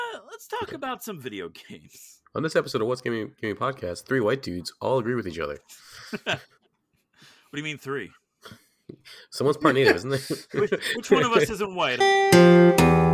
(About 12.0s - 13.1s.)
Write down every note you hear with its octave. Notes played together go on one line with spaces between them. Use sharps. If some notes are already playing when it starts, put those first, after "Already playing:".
Already playing: G4
F3
E2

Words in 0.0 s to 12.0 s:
uh let's talk about some video games. On this episode of What's Gaming Gaming Podcast, three white dudes all agree with each other. What do you mean 3? Someone's part native, isn't it? Which, which one of us isn't white?